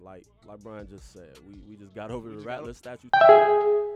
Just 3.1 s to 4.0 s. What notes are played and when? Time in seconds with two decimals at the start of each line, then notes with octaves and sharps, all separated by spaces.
3.14 G5
3.21 E5
3.29 G#4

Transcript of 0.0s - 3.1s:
Like like Brian just said, we, we just got over We the just Rattler statue